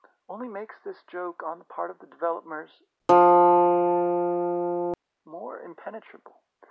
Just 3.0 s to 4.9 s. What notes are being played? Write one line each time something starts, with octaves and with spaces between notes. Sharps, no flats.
F3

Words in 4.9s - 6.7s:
more impenetrable.